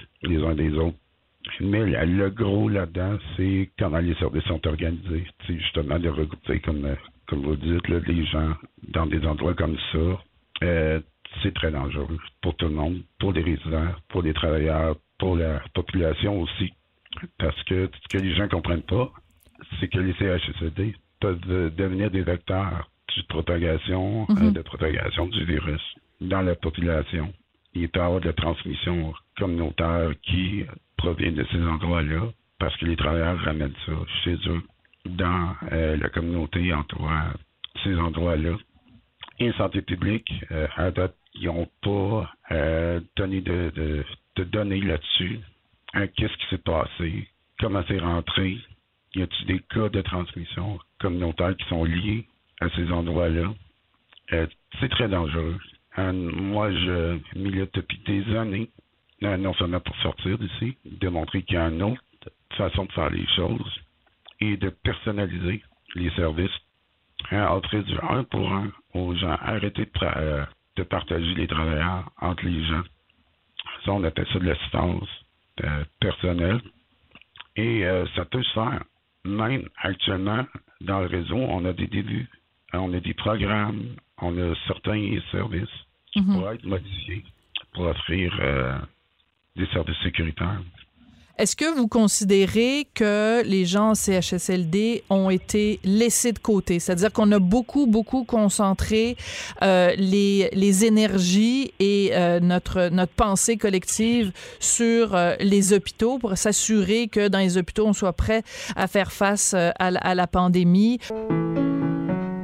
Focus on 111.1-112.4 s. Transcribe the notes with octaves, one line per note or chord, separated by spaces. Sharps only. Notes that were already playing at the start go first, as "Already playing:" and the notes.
Already playing: A3
E3
C#4
E3
F#3